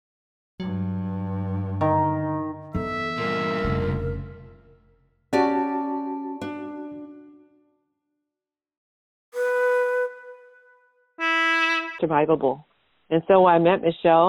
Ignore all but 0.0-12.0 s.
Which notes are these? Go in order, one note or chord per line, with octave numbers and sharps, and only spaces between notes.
G2 F#3
D3 D#3
E3 B3 A4 E5
G2 A#2 A#4
F1 C#3
C#4 F#4 G4 D5 A5
D4
B4
E4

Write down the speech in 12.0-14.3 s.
survivable And so I met Michelle,